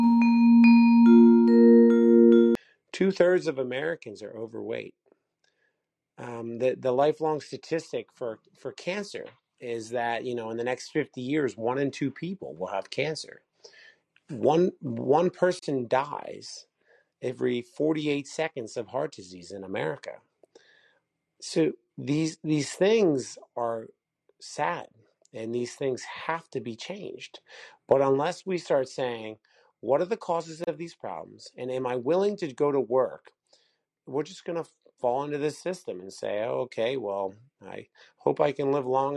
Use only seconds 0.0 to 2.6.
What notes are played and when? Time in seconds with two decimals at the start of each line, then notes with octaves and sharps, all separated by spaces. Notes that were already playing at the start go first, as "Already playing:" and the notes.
Already playing: A#3
0.21 A#3
0.64 A#3
1.06 F4
1.48 A#4
1.90 F4
2.32 F4